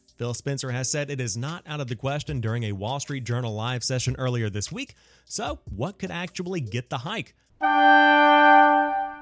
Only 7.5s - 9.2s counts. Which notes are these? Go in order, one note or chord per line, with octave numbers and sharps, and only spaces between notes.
D4 G5